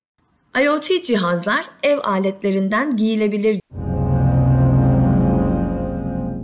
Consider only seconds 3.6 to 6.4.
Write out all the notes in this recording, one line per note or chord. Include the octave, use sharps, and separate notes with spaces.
F#1 C#2 C3 F3 G#3 C4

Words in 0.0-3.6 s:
IoT cihazlar ev aletlerinden giyilebilir